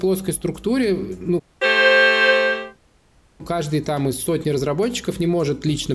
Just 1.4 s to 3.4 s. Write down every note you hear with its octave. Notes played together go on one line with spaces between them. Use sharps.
A3 G4 C5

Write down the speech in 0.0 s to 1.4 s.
плоской структуре, ну,